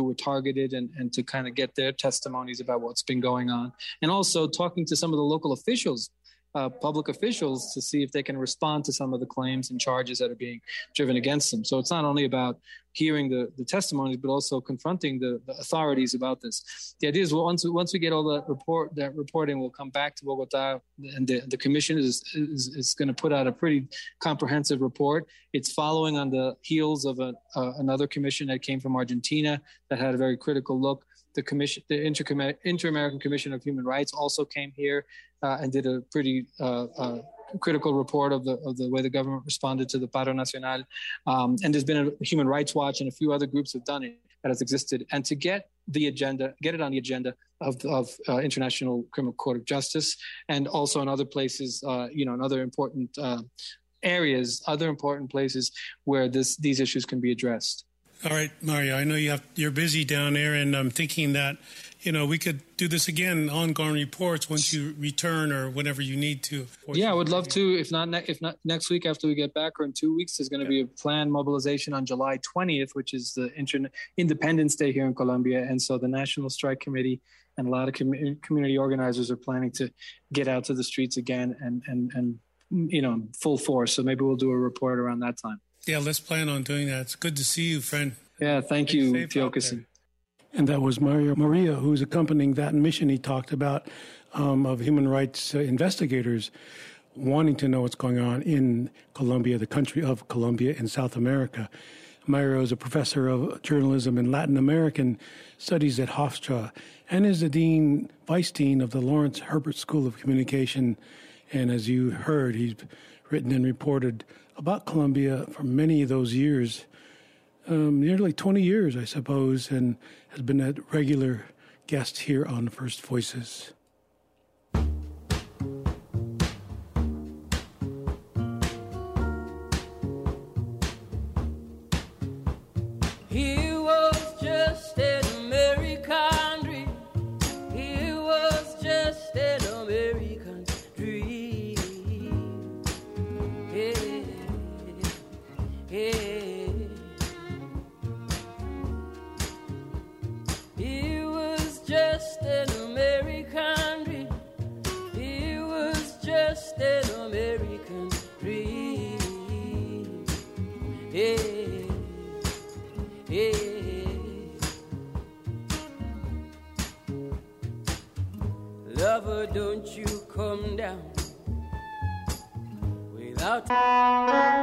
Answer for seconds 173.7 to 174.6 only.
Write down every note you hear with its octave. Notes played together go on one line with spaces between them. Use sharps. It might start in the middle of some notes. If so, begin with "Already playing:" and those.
Already playing: B3
B3
C#4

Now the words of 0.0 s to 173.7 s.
were targeted and, and to kind of get their testimonies about what's been going on. And also talking to some of the local officials uh, public officials to see if they can respond to some of the claims and charges that are being driven against them. So it's not only about hearing the, the testimonies, but also confronting the, the authorities about this. The idea is well, once once we get all the report that reporting, we'll come back to Bogota, and the, the commission is is, is going to put out a pretty comprehensive report. It's following on the heels of a, uh, another commission that came from Argentina that had a very critical look the commission, the Inter, Inter-American Commission of Human Rights, also came here uh, and did a pretty uh, uh, critical report of the of the way the government responded to the Paro Nacional. Um, and there's been a Human Rights Watch and a few other groups have done it that has existed. And to get the agenda, get it on the agenda of, of uh, International Criminal Court of Justice, and also in other places, uh, you know, in other important uh, areas, other important places where this these issues can be addressed. All right, Mario. I know you have you're busy down there, and I'm thinking that you know we could do this again, ongoing reports once you return or whenever you need to. Yeah, I would love to. If not, ne- if not next week after we get back, or in two weeks, there's going to yeah. be a planned mobilization on July 20th, which is the Inter- Independence Day here in Colombia, and so the National Strike Committee and a lot of com- community organizers are planning to get out to the streets again and and and you know full force. So maybe we'll do a report around that time. Yeah, let's plan on doing that. It's good to see you, friend. Yeah, thank Stay you, Tiokasin. And that was Mario Maria, who's accompanying that mission he talked about um, of human rights uh, investigators wanting to know what's going on in Colombia, the country of Colombia in South America. Mario is a professor of journalism and Latin American studies at Hofstra and is the dean, vice dean of the Lawrence Herbert School of Communication. And as you heard, he's written and reported about Colombia for many of those years, um, nearly 20 years, I suppose, and has been a regular guest here on First Voices. without